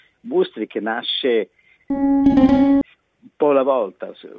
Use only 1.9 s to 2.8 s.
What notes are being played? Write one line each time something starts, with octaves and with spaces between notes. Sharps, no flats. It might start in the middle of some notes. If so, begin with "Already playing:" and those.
Already playing: C#4
C#4
C4
C#4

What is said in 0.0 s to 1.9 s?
Bustri che nasce